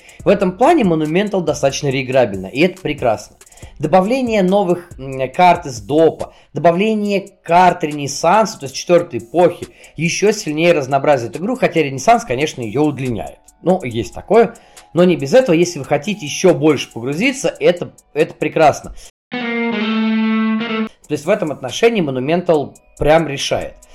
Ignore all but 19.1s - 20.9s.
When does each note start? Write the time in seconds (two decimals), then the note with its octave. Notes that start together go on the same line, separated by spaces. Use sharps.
19.33 B3
19.41 A#3
19.72 G#3
19.81 A3
20.60 A#3
20.69 A3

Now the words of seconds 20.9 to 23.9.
То есть в этом отношении Monumental прям решает.